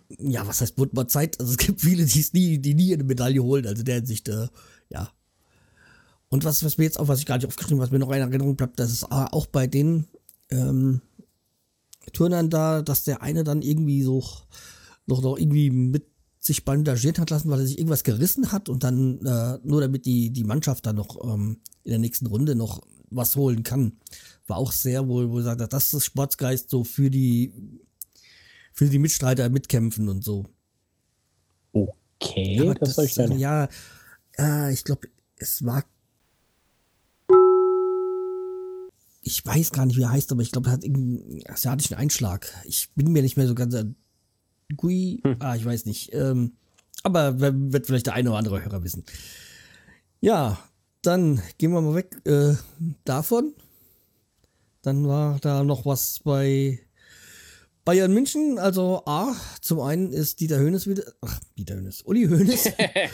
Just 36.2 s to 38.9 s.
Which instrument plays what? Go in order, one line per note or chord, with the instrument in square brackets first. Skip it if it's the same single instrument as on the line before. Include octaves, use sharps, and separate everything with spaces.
[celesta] F#4 G#5 E6